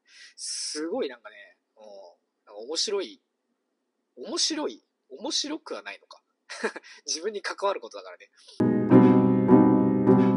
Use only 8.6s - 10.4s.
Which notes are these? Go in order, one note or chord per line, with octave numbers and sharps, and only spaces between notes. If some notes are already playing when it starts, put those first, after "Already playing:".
Already playing: B2 G#3 B3 D#4
B2 G3 C4 D#4
B2 G3 C4 D#4
B2 G3 C4